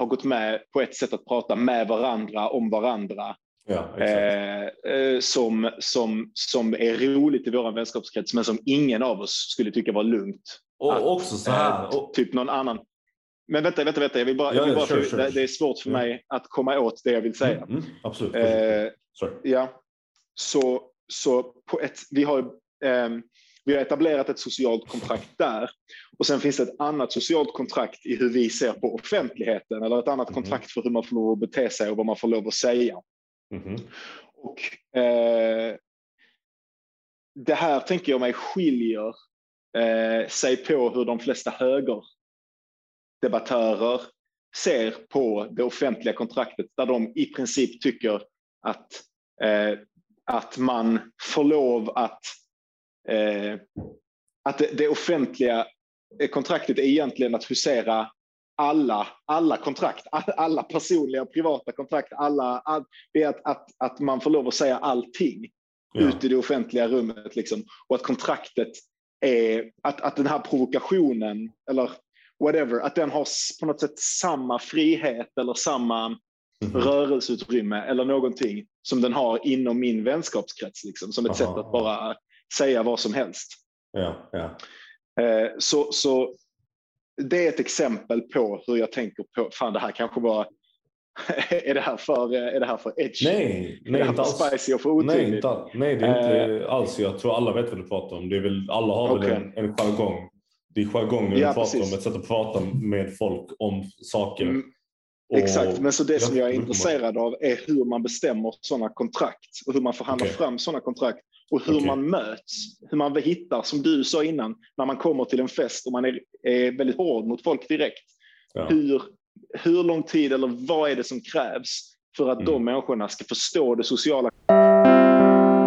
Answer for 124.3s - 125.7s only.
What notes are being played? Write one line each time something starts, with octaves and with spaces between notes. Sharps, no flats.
G3 E5
C4 F4
G3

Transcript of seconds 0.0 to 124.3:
har gått med på ett sätt att prata med varandra om varandra. Ja, eh, eh, som, som, som är roligt i vår vänskapskrets men som ingen av oss skulle tycka var lugnt. Och att, också så här. Eh, typ någon annan. Men vänta, vänta, vänta. Jag vill bara, ja, jag vill bara sure, sure, det, är svårt för mig att komma åt det jag vill säga. Mm, mm, absolut. Eh, ja, så, så på ett, vi har eh, vi har etablerat ett socialt kontrakt där. Och sen finns det ett annat socialt kontrakt i hur vi ser på offentligheten eller ett annat mm. kontrakt för hur man får lov att bete sig och vad man får lov att säga. Mm. Och eh, Det här tänker jag mig skiljer eh, sig på hur de flesta högerdebattörer ser på det offentliga kontraktet där de i princip tycker att, eh, att man får lov att eh, att det, det, offentliga eh, kontraktet är egentligen att husera alla, alla kontrakt, alla personliga och privata kontrakt. Alla, all, att, att, att man får lov att säga allting ja. ut i det offentliga rummet. Liksom. Och att kontraktet är, att, att den här provokationen eller whatever, att den har på något sätt samma frihet eller samma mm. rörelseutrymme eller någonting som den har inom min vänskapskrets. Liksom, som ett Aha. sätt att bara säga vad som helst. Ja, ja. Eh, så, så det är ett exempel på hur jag tänker på, fan det här kanske var är det här för, är det här för edge? Nej, nej är det för spicy och för otydligt? Nej, inte, nej, det är inte uh, alls. Jag tror alla vet vad du pratar om. Det är väl, alla har okay. väl en, en jargong. Det är jargongen ja, du pratar precis. om, ett sätt att prata med folk om saker. Mm, exakt, men så det som jag är intresserad av är hur man bestämmer sådana kontrakt och hur man förhandlar okay. fram sådana kontrakt och hur okay. man möts, hur man hittar, som du sa innan, när man kommer till en fest och man är, är väldigt hård mot folk direkt. Ja. Hur, hur lång tid eller vad är det som krävs för att mm. de människorna ska förstå det sociala